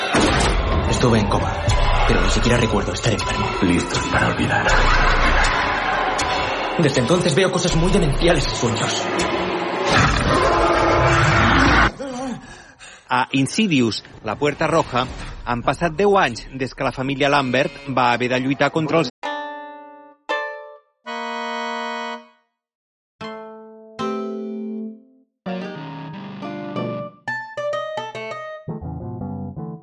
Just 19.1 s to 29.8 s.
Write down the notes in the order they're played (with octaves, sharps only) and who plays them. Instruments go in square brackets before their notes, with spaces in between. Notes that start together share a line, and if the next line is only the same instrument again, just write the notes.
[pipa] C#3 D4
A4 C5 D5
[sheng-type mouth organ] A#3 D#5 B5 C#6 F#6
[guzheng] A3 C6
[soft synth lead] A3 [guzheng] C4 [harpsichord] G4 B4
[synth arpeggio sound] F#3 A#3 A6 [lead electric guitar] A#4 D5
[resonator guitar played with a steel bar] G#3 D#4 [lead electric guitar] G4
[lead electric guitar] D#3 C#4
D2 G3
[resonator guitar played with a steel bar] D4 F4
[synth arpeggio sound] B2 F3 A3 [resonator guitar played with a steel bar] D5
[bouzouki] A5
D5
D#5
A4
A3
D#5
[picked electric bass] D#3 F3 G#3 A3
E2 A#2 C#3 E3
G#2 B2 F3
F#2 C#3 G3 B3
D3 E3 A3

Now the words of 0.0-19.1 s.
estuve en coma, pero ni siquiera recuerdo estar enfermo. Listos para olvidar. Desde entonces veo cosas muy demenciales en sueños. A Insidious, la Puerta Roja, han passat 10 anys des que la família Lambert va haver de lluitar contra els